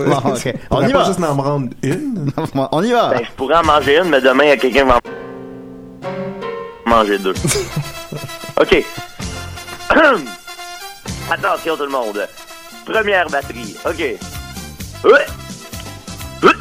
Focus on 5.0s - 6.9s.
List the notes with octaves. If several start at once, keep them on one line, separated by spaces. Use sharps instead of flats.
B1 C3 A3 A#4
C#3 F#3 G3 C#5 A#5
A4 A#4 A#5 C6